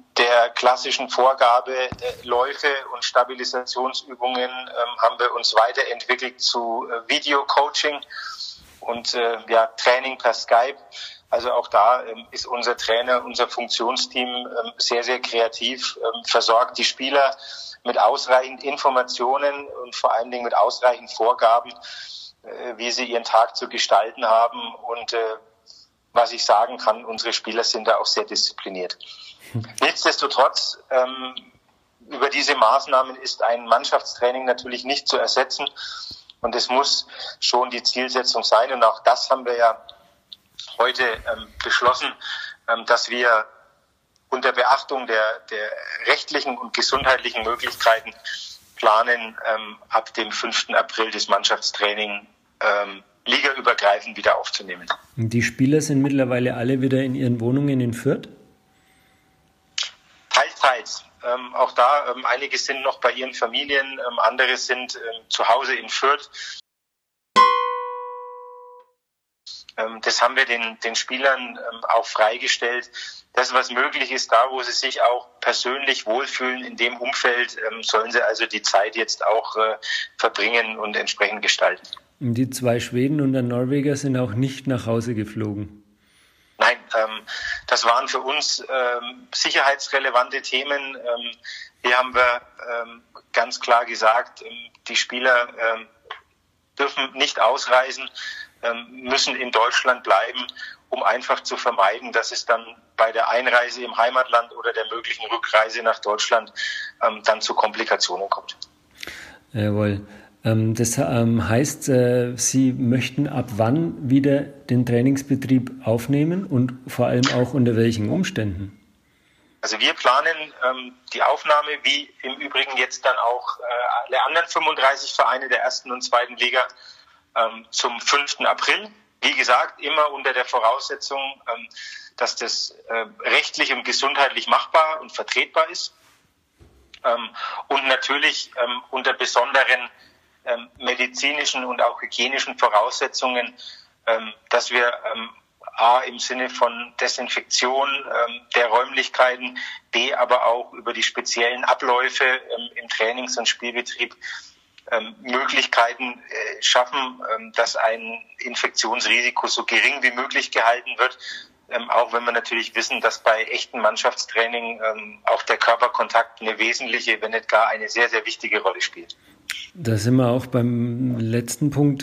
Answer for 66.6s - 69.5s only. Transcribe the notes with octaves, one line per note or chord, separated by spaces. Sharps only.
B4 C6 C#6